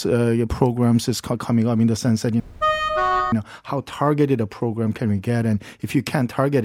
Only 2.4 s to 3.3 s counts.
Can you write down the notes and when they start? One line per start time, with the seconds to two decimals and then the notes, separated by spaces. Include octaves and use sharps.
2.62 D#5
2.96 F#4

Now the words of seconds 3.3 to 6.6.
know, how targeted a program can we get? And if you can't target